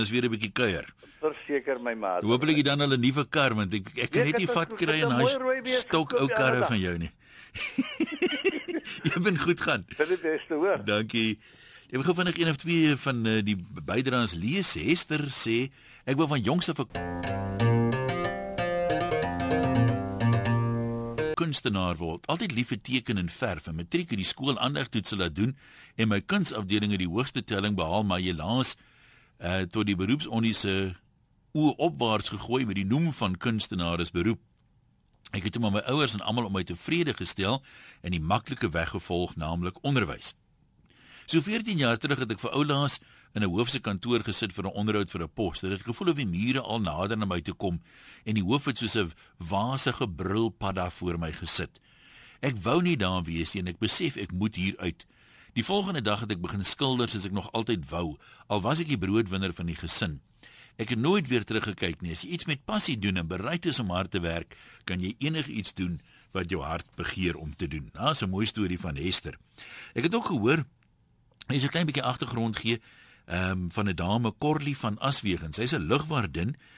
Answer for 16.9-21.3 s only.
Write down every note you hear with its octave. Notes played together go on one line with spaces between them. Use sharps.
F2
F2
G2
A#2
C3
F3
G3
F3
D#3
F3
D#3
F2
F3
D#3
C3
A#2
G2
A#2
G2
A#2
D#3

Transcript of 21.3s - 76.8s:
kunstenaar word. Altyd lief vir teken en verf. In matriek het die skool aandagtoetse laat doen en my kunsafdeling het die hoogste telling behaal, maar helaas uh tot die beroepsonnie se oë opwaarts gegooi met die noem van kunstenaar as beroep. Ek het hom aan my ouers en almal om my tevrede gestel en die maklike weg gevolg, naamlik onderwys. So 14 jaar terug het ek vir oulaas in 'n hoofse kantoor gesit vir 'n onderhoud vir 'n pos. Dit het gevoel of die mure al nader na my toe kom en die hoof het soos 'n wasige brulpad daar voor my gesit. Ek wou nie daar wees nie en ek besef ek moet hier uit. Die volgende dag het ek begin skilder soos ek nog altyd wou, al was ek die broodwinner van die gesin. Ek het nooit weer teruggekyk nie. As jy iets met passie doen en bereid is om hard te werk, kan jy enigiets doen wat jou hart begeer om te doen. Daar's 'n mooi storie van Hester. Ek het ook gehoor Hy is 'n klein bietjie agtergrond gee ehm um, van 'n dame Corlie van Aswegen. Sy's 'n lugwaardin